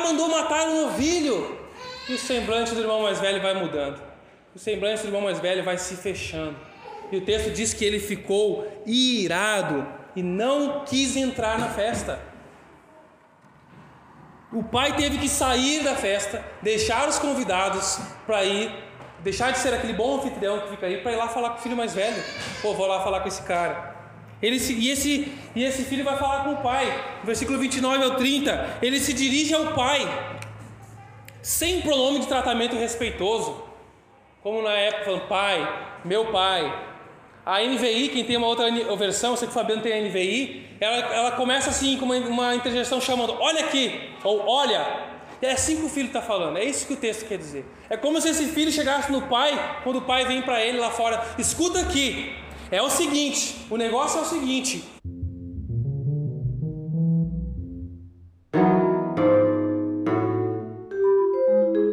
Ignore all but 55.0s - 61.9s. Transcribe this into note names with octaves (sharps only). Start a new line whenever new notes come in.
F2
F2
C#2
A#2
C#3
D3
B2
G#1
D#3
E3
B1
F2
D#3 E3 F#3 B3
G#2 F3 D5
A2 F#4
G4
B5
F4
C5
G#3
E4
G#4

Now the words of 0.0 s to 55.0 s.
mandou matar um novilho. E o semblante do irmão mais velho vai mudando. O semblante do irmão mais velho vai se fechando. E o texto diz que ele ficou irado e não quis entrar na festa. O pai teve que sair da festa, deixar os convidados para ir, deixar de ser aquele bom anfitrião que fica aí, para ir lá falar com o filho mais velho. Pô, vou lá falar com esse cara. Ele se, e, esse, e esse filho vai falar com o pai. Versículo 29 ao 30. Ele se dirige ao pai, sem pronome de tratamento respeitoso, como na época, falando: Pai, meu pai, a NVI, quem tem uma outra versão, sei que o Fabiano tem a NVI, ela, ela começa assim com uma, uma interjeição chamando, olha aqui, ou olha. É assim que o filho está falando, é isso que o texto quer dizer. É como se esse filho chegasse no pai, quando o pai vem para ele lá fora, escuta aqui, é o seguinte, o negócio é o seguinte,